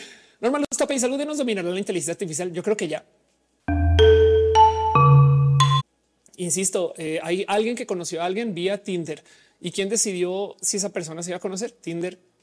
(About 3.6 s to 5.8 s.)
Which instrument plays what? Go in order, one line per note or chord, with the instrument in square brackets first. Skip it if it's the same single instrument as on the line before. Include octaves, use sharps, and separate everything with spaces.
[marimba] E2
A4
A5
C#3
C6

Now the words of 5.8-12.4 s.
Insisto, eh, hay alguien que conoció a alguien vía Tinder y quién decidió si esa persona se iba a conocer Tinder